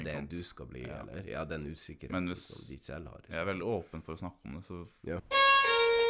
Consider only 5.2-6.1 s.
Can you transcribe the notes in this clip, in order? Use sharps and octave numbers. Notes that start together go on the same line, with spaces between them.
C#5
A#4